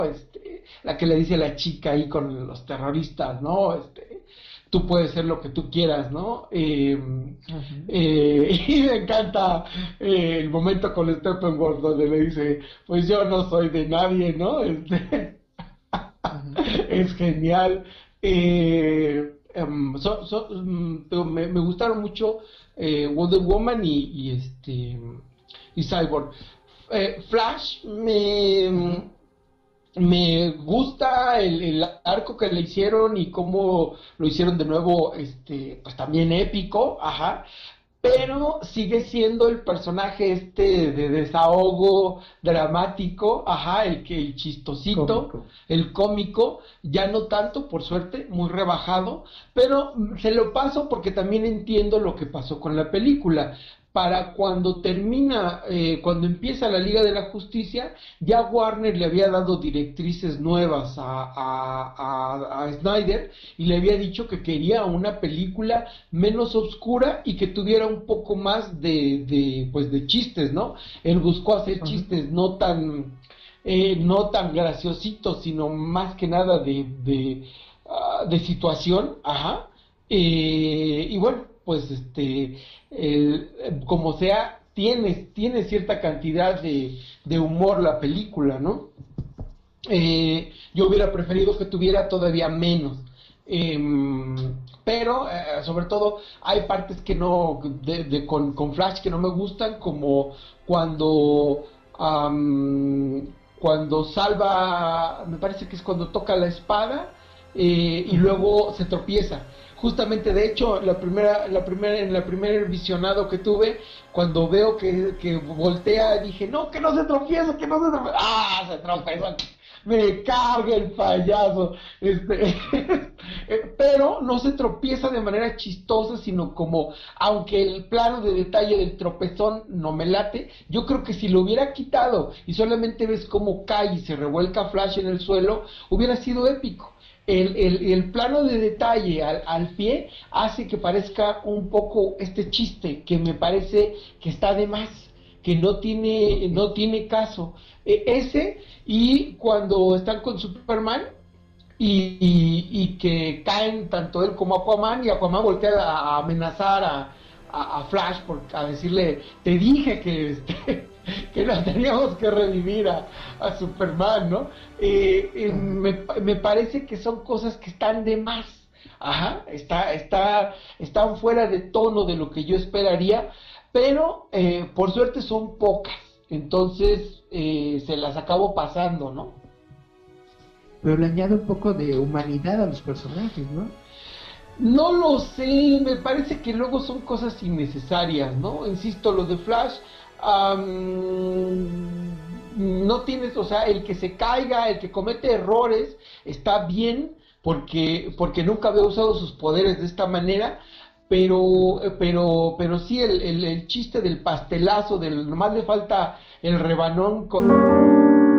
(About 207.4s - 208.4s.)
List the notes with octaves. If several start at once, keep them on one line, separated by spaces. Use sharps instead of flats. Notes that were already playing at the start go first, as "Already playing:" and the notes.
Already playing: G3 A#3
C#4
D4